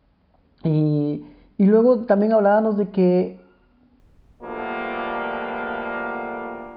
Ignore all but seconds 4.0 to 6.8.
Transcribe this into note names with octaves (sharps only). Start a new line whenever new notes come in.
B2 D3 F3 G3 A3 A#3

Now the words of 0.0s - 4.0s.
Y, y luego también hablábamos de que